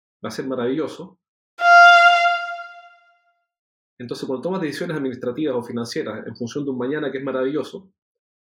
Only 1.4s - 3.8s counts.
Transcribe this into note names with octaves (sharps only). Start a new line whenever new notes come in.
F5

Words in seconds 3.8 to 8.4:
entonces, cuando tomas decisiones administrativas o financieras en función de un mañana que es maravilloso,